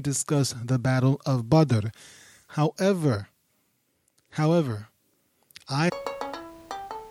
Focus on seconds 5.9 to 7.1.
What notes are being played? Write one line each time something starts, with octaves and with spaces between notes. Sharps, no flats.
C#5
C#5
C#4
E4
G4
A4